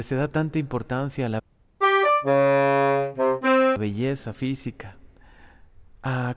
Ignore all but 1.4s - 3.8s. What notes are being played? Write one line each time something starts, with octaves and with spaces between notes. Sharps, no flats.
G4
D5
C#3
C3
C4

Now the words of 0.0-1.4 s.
se da tanta importancia a la